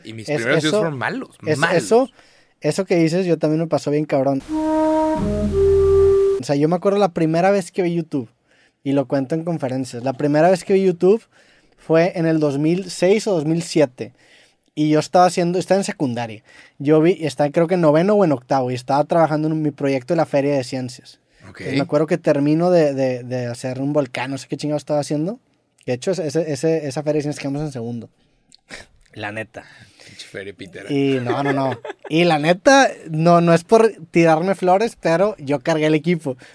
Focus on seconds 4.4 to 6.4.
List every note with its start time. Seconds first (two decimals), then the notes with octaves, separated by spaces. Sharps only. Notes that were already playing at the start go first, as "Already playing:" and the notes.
4.49 D#4
5.17 E1 D3 G#3
5.51 G4